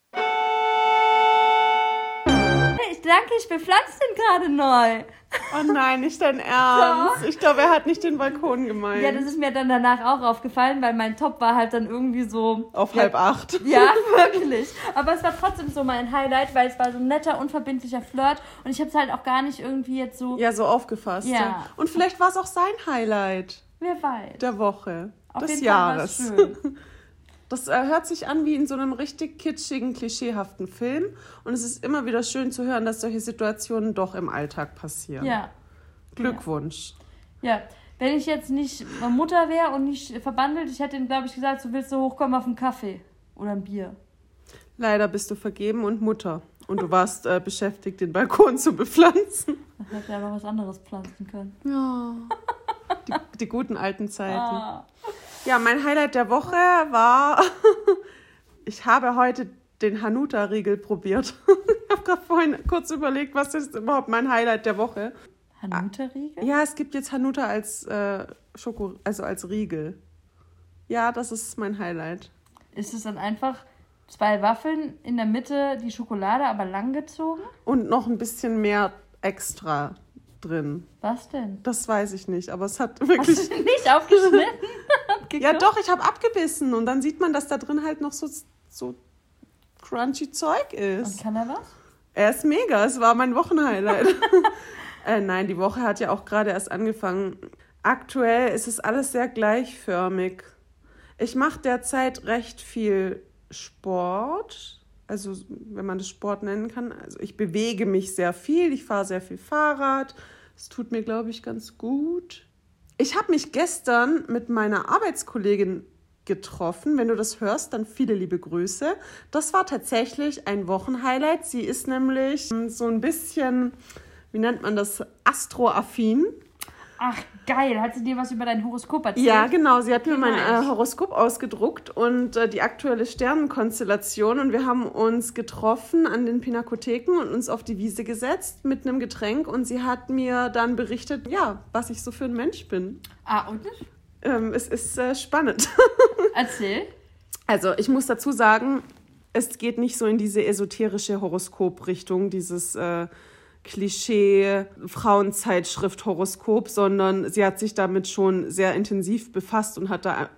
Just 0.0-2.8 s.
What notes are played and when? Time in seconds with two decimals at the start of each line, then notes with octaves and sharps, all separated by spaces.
0.14 A4 F#5
2.26 C#2 G5